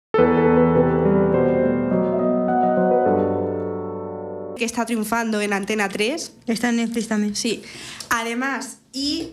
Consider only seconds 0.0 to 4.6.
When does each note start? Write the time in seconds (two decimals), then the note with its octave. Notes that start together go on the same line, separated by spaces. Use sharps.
0.14 A4
0.18 E2 B4
0.37 A4
0.48 E2
0.57 B4
0.75 C3 B4
1.05 G3
1.34 B2 C5
1.63 A3
1.91 F#3 D#5
2.13 E5
2.19 B3 D#5
2.48 F#3 F#5
2.63 D#5
2.77 F#3 C5
2.91 B4
3.05 G2 A4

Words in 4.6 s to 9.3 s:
que está triunfando en Antena 3. Está en Netflix también. Sí. Además, y